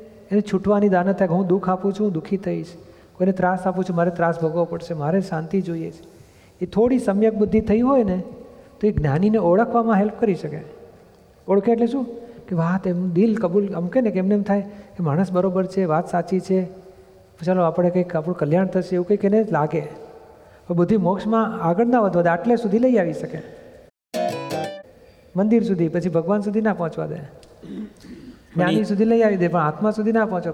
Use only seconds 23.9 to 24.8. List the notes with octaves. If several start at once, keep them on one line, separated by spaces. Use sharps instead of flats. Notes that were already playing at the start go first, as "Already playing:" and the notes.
F#3 A#3 B3 F4 D#5 F5
C#3 E4 B4
G2 D#3 F4 C5 E5 G5
D5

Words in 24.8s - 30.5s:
મંદિર સુધી પછી ભગવાન સુધી ના પહોંચવા દે. જ્ઞાની સુધી લઈ આવી દે પણ આત્મા સુધી ના પહોંચવા.